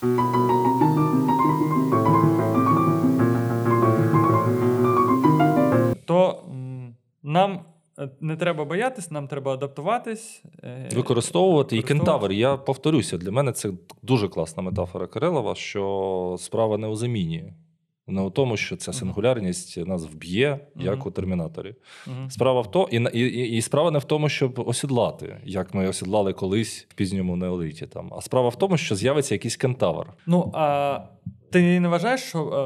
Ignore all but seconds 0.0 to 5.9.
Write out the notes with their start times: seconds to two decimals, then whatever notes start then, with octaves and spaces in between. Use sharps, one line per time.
0.02 B2
0.18 B2 B5
0.33 B2 B5
0.49 B2 A#5
0.65 C3 A#5
0.81 D#3 A5
0.96 D#3 D6
1.12 C3
1.28 C3 A#5
1.39 C6
1.44 D#3 B5
1.61 D#3
1.71 C3 C6
1.92 A2 C#6
2.05 B5
2.08 E3
2.13 C6
2.23 E3
2.39 A2
2.54 C3 D6
2.66 E3 C#6
2.77 D6
2.87 E3
3.03 C3
3.19 A#2
3.34 A#2
3.50 A#2
3.65 A#2
3.71 C6
3.82 A2 C#6
3.98 E3
4.13 E3 C6
4.24 A2 C#6
4.34 C6
4.45 B2
4.61 B2
4.77 B2
4.84 D6
4.93 B2 C#6
5.08 C3 C6
5.24 D#3 B5
5.40 D#3 F5
5.56 C3 D5
5.72 A#2 C5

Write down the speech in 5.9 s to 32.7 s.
То м, нам е, не треба боятись, нам треба адаптуватись. е, Використовувати і кентавр. Я повторюся, для мене це дуже класна метафора Кирилова, що справа не у заміні, не у тому, що ця сингулярність нас вб'є, як у термінаторі. Справа в то, і, і, і, і справа не в тому, щоб осідлати, як ми осідлали колись в пізньому неоліті. Там. А справа в тому, що з'явиться якийсь кентавр. Ну, а ти не вважаєш, що